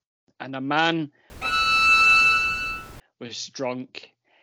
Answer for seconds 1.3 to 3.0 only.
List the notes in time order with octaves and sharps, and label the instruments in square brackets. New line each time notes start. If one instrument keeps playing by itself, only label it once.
[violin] E6 F#6